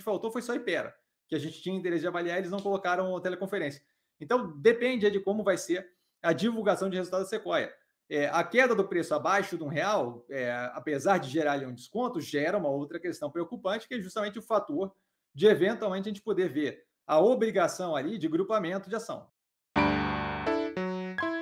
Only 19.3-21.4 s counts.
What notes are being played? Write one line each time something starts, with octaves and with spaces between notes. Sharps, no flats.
D2 G2 D4 A#5 B5 D7
D4 E4 A4
F#3
E4 C6 G#6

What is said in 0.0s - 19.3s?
faltou foi só Ipera, que a gente tinha interesse de avaliar, eles não colocaram a teleconferência. Então, depende de como vai ser a divulgação de resultados da Sequoia. É, a queda do preço abaixo de um real, é, apesar de gerar ali um desconto, gera uma outra questão preocupante, que é justamente o fator de eventualmente a gente poder ver a obrigação ali de grupamento de ação.